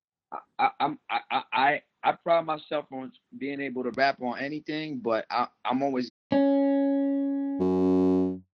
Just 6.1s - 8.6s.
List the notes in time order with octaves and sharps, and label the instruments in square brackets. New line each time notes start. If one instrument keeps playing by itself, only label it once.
[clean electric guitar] C#4
[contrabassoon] F#2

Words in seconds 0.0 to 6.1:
I, I, I'm, I, I, I pride myself on being able to rap on anything, but I, I'm always